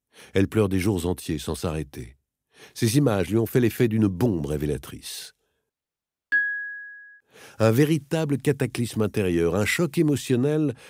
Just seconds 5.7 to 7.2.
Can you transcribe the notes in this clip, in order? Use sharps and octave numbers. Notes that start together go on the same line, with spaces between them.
G#6